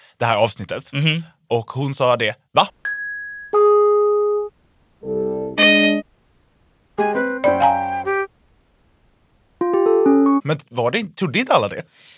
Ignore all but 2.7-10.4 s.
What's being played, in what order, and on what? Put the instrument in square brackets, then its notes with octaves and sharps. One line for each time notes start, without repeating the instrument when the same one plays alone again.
[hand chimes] G#6
G#4 G#5 D#6
[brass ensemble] C2 G3 A4
[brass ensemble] G#3 D4 [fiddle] D#5
[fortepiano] G#3 G4 [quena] G#5
[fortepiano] C4 [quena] B4
[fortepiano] F#2 C5 B5 [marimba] D5 [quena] G5
[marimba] F5 G#5 A#5
[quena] G4
[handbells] F4
G4
A4
C#4
C#6